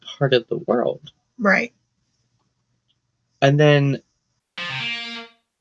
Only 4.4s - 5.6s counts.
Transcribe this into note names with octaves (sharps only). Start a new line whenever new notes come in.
F3
C3
A#3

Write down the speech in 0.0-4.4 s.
part of the world. Right. And then